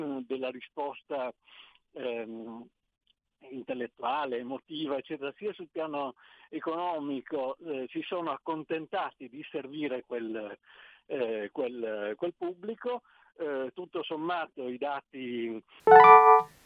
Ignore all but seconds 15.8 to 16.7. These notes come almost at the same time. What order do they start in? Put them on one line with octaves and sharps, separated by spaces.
A4 F#5 A5 B5 D6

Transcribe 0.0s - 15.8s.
della risposta ehm, intellettuale, emotiva, eccetera, sia sul piano economico eh, si sono accontentati di servire quel, eh, quel, quel pubblico. Eh, tutto sommato i dati,